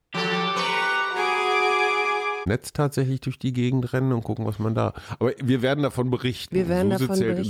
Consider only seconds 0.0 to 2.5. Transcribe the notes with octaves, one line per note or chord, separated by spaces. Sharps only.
F3 G4 A4
B4 A#5 C#6
F#4 G#4 G#5 D6